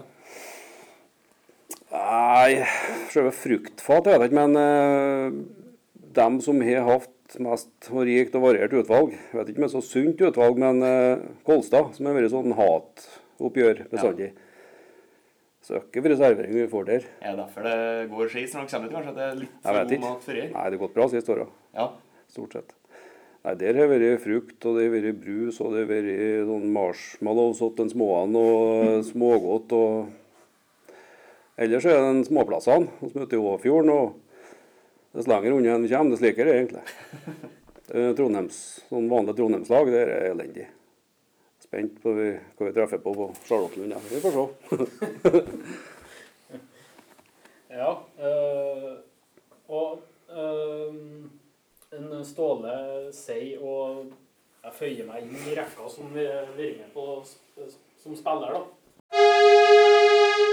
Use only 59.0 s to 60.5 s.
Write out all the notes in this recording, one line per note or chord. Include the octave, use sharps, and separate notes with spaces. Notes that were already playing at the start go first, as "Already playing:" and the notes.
G#4 F5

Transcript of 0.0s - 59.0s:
da? Nei, selve fruktfat vet jeg ikke, men uh, dem som har hatt mest rikt og variert utvalg Jeg vet ikke om det er så sunt utvalg, men uh, Kolstad, som har vært sånn hatoppgjør bestandig. Søker for servering vi får der. Er det derfor det går skeis når dere kommer ut? Kanskje at det er litt for vet god ikke. mat før? Nei, det har gått bra siste åra. Ja. Stort sett. Nei, Der har det vært frukt, og det har vært brus, og det har vært sånn marshmallows til den småen, og smågodt. og Ellers er det småplassene, som ute i Åfjorden. og Dess lenger unna en kommer, dess likere er det egentlig. Eh, Trondheims, sånn vanlig Trondheimslag, det er elendig. Spent på hva vi treffer på på Charlottenlund. Ja. Vi får se. Ja. øh, og øh, en Ståle sier, og jeg føyer meg inn i rekka som vi vært med på som spiller, da,